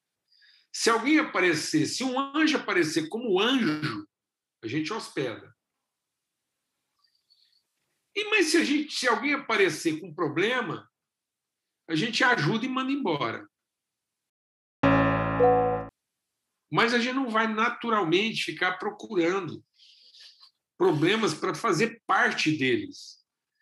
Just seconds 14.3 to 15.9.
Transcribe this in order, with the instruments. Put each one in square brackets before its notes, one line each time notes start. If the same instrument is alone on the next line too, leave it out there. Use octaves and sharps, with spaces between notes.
[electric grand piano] A1 C#4
[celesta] B4 F#5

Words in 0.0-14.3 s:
Se alguém aparecer, se um anjo aparecer como anjo, a gente hospeda. E mas se a gente, se alguém aparecer com problema, a gente ajuda e manda embora.